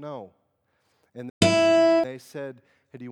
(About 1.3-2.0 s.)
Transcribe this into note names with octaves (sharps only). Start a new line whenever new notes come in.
E4